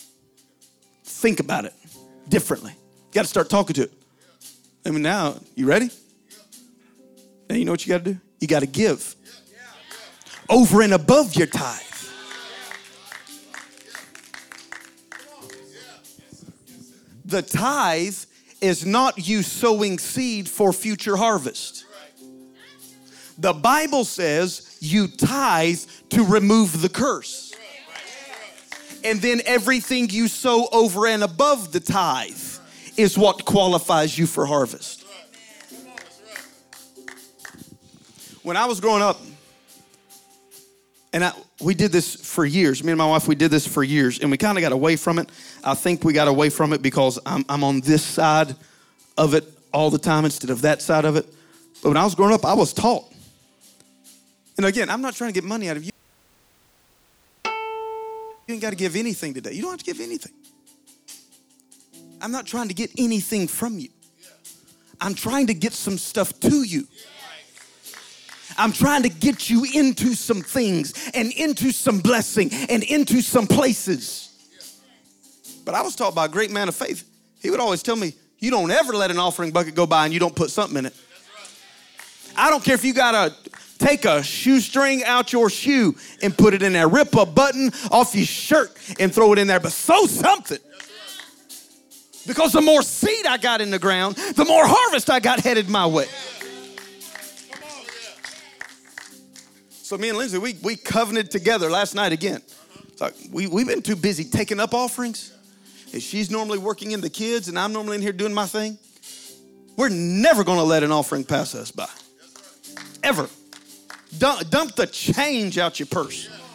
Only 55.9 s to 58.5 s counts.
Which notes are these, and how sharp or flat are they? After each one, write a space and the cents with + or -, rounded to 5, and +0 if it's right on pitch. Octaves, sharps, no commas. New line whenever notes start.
A4 +10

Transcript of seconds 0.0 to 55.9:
Think about it differently. You got to start talking to it. I mean, now, you ready? Now, you know what you got to do? You got to give over and above your tithe. The tithe is not you sowing seed for future harvest. The Bible says you tithe to remove the curse. And then everything you sow over and above the tithe is what qualifies you for harvest. When I was growing up, and I, we did this for years. Me and my wife, we did this for years, and we kind of got away from it. I think we got away from it because I'm, I'm on this side of it all the time instead of that side of it. But when I was growing up, I was taught. And again, I'm not trying to get money out of you.